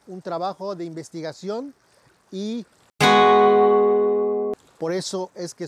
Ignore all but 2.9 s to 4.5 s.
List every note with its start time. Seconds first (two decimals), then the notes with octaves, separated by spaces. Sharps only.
3.01 G#3 B3 F#4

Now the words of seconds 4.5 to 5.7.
por eso es que